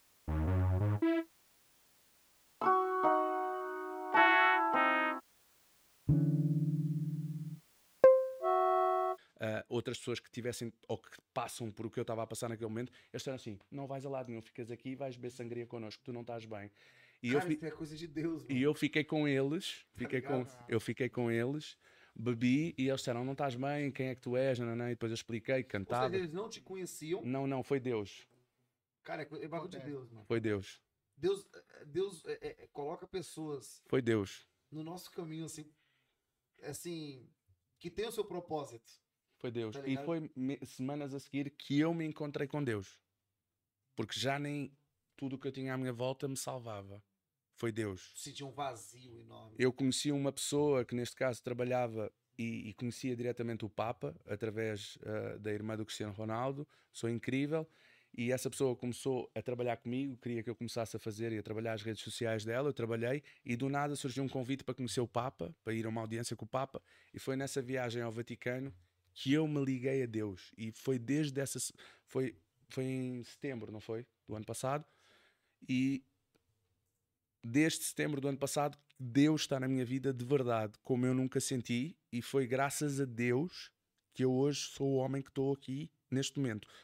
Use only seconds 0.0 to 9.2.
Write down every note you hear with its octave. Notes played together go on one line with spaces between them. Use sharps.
D#2
F#2
G#2
E4
F#4 C#6 E6
D#4 F#5
E4 F#4 A5
C4 D#4
D3 E3 C#4
C5
F#4 E5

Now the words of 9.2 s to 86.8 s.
ah, outras pessoas que tivessem ou que passam por o que eu estava a passar naquele momento. Eles disseram assim: não vais a lado nenhum, ficas aqui e vais beber sangria connosco, tu não estás bem. E eu Cara, fi- isso é coisa de Deus, mano. e eu fiquei com eles, fiquei com, ligado? eu fiquei com eles, bebi e eles disseram: não estás bem, quem é que tu és? Não, não, E depois eu expliquei, Ou cantava. seja, eles não te conheciam. Não, não, foi Deus. Cara, é é bagulho de. Deus, mano. Foi Deus. Deus, Deus é- é- é- coloca pessoas Foi Deus. no nosso caminho, assim, assim, que tem o seu propósito. Foi Deus. Tá e foi semanas a seguir que eu me encontrei com Deus. Porque já nem tudo o que eu tinha à minha volta me salvava. Foi Deus. Sentir um vazio enorme. Eu conheci uma pessoa que, neste caso, trabalhava e, e conhecia diretamente o Papa, através ah, da irmã do Cristiano Ronaldo. Sou incrível. E essa pessoa começou a trabalhar comigo, queria que eu começasse a fazer e a trabalhar as redes sociais dela. Eu trabalhei e do nada surgiu um convite para conhecer o Papa, para ir a uma audiência com o Papa. E foi nessa viagem ao Vaticano que eu me liguei a Deus. E foi desde essa. Foi, foi em setembro, não foi? Do ano passado. E desde setembro do ano passado, Deus está na minha vida de verdade, como eu nunca senti, e foi graças a Deus que eu hoje sou o homem que estou aqui neste momento.